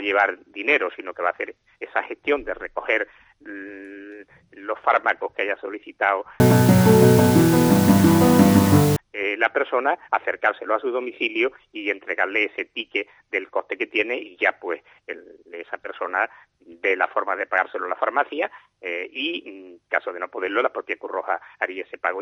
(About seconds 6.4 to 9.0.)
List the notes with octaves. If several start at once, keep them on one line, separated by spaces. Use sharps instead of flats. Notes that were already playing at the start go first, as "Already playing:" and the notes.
Already playing: B2 F#3 A3
B2
F#3
A3
B2
B2
E3
B3
G2
G2
E3
B3
G2
G2
D3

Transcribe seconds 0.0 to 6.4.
a llevar dinero, sino que va a hacer esa gestión de recoger los fármacos que haya solicitado